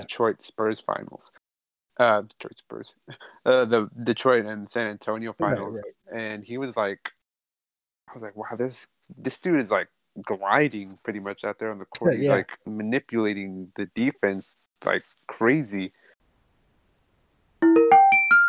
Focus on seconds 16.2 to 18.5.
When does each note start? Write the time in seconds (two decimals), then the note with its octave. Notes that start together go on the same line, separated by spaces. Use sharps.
17.62 E4
17.76 A#4
17.92 G5
18.12 D7
18.31 F6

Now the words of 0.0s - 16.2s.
Detroit Spurs finals uh, Detroit Spurs, uh, the Detroit and San Antonio finals, right, right. and he was like, I was like, wow, this this dude is like gliding pretty much out there on the court, yeah, yeah. like manipulating the defense like crazy,